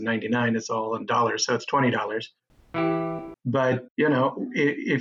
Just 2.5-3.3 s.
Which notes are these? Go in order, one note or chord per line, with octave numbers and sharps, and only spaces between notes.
E3 E4 G4